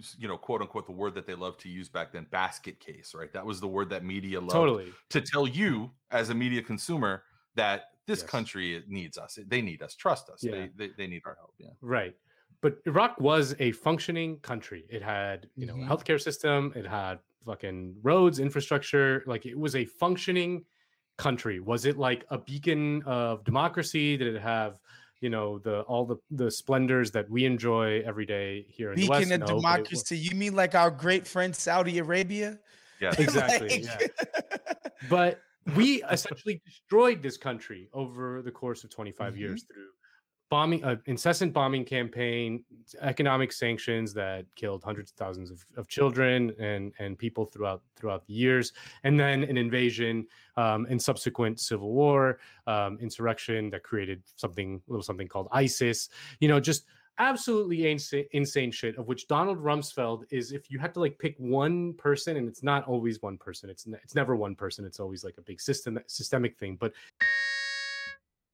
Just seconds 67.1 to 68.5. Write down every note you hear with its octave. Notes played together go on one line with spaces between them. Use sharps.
C#5 A#6